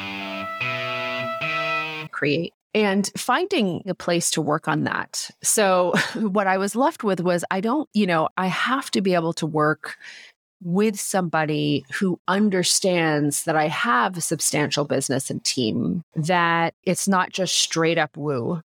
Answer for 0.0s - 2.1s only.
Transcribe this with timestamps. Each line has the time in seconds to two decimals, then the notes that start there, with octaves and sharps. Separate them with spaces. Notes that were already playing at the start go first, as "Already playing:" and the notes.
Already playing: G2
0.21 E5
0.61 B2
1.42 D#3 E5